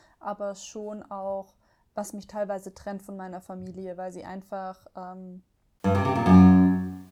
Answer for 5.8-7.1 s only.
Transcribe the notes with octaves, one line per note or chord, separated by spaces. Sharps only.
G2
C3
C3
A#2
F#2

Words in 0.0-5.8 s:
aber schon auch, was mich teilweise trennt von meiner Familie, weil sie einfach ähm,